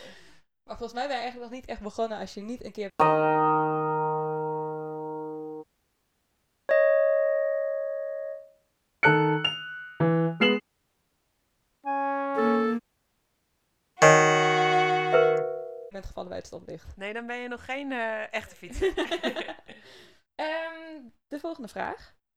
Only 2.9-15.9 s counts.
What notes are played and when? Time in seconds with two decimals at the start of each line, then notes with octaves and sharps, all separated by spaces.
2.99 D#3 D#5
6.69 C#5 D#5
9.03 D#3 A4 F#6 C#7
9.45 F7
10.00 E3
10.40 G#3 B3 C7 E7 F#7
11.86 C#4 G#5
12.37 A#3 A4
14.02 D#3 F#4 C#5 D#5 G#5
15.13 A#4 B4 E5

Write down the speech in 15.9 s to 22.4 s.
bent gevallen bij het stoplicht. Nee, dan ben je nog geen uh, echte fietser. um, de volgende vraag.